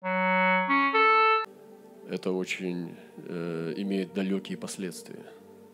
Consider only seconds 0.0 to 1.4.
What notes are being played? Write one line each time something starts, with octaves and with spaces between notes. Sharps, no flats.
F#3
C#4
A4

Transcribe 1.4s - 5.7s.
это очень э, имеет далекие последствия.